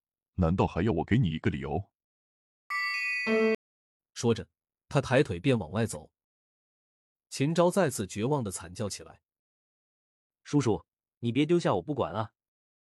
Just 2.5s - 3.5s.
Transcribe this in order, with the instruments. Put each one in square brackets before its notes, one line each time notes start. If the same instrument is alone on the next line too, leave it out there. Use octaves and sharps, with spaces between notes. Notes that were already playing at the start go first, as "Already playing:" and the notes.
[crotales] D6 B6 C#7
D#7
[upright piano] A3